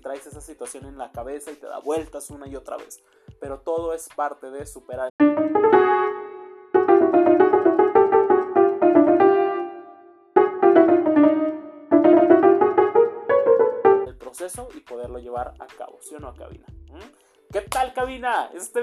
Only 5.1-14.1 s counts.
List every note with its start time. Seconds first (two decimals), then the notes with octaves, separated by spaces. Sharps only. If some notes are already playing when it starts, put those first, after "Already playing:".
5.20 D4
5.37 D#4
5.55 G#4
5.63 A4
5.73 F#4 G#4
6.74 F#4 G#4
6.88 F4 G4
7.01 E4 F#4
7.13 D#4 F4
7.26 D#4 F4
7.40 F#4 G#4
7.53 F#4 G#4
7.65 E4 F#4
7.79 F#4 G#4
7.95 G4 A4
8.12 G4 A4
8.30 F#4 G#4
8.56 F4 G4
8.82 D#4 F4
8.95 D4 E4
9.07 D#4 F4
9.20 F4 G4
10.36 F#4 G#4
10.62 F4 G4
10.75 E4 F#4
10.88 D#4 F4
11.06 D#4
11.16 D4
11.23 D#4
11.91 D4 E4
12.04 D#4 F4
12.13 E4
12.17 D#4 F4
12.30 E4 F#4
12.43 F4 G4
12.61 F#4 G#4
12.77 F#4 G#4
12.95 G#4 A#4
13.29 B4 C#5
13.46 A#4 C5
13.59 A4 B4
13.85 G4 A4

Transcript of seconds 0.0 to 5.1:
traes esa situación en la cabeza y te da vueltas una y otra vez. Pero todo es parte de superar